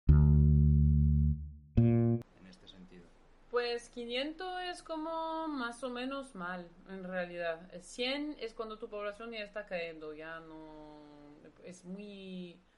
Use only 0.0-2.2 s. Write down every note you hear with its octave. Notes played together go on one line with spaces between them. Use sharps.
D2
A#2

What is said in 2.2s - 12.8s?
en este sentido. Pues 500 es como más o menos mal, en realidad. 100 es cuando tu población ya está cayendo, ya no... Es muy,